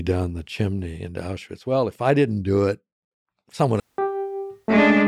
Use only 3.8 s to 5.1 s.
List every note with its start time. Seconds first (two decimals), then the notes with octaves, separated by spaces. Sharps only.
3.98 G4
4.68 G#3 A3 C#4 D4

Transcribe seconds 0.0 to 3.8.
down the chimney into Auschwitz. Well, if I didn't do it, someone